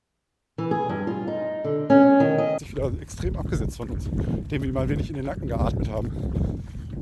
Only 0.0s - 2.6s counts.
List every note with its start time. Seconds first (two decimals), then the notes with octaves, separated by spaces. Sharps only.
0.58 E3
0.71 G#4
0.89 G2
1.07 F4
1.28 D#4
1.64 D3
1.90 C#4
2.20 D#3
2.38 D#5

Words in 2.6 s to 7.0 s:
sich wieder extrem abgesetzt von uns, dem wir mal wenig in den Nacken geatmet haben.